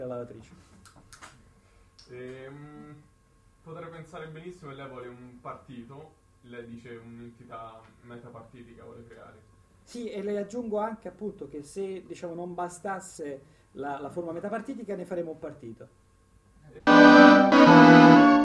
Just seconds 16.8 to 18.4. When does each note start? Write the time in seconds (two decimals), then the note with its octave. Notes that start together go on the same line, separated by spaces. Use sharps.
16.87 G#2 F3 G#3 B3 D4 G5
17.13 B2 G3 C4
17.52 B3 C#4 D#4
17.66 D#2 E3 A#3 B3 D4
18.16 C#5